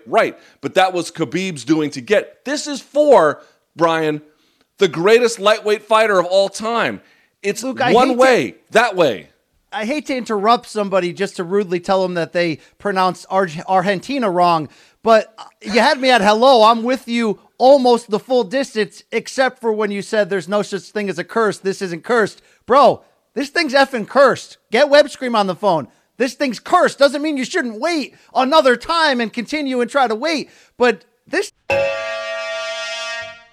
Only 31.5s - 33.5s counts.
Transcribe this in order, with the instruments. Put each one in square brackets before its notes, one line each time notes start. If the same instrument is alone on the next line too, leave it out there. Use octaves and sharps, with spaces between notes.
[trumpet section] A#3 [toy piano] C#5 [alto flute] E5 [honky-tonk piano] G#5 E7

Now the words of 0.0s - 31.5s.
Right. But that was Khabib's doing to get. This is for, Brian, the greatest lightweight fighter of all time. It's Luke, one hate to- way, that way. I hate to interrupt somebody just to rudely tell them that they pronounced Arg- Argentina wrong, but you had me at hello. I'm with you almost the full distance, except for when you said there's no such thing as a curse. This isn't cursed. Bro, this thing's effing cursed. Get web scream on the phone. This thing's cursed. Doesn't mean you shouldn't wait another time and continue and try to wait, but this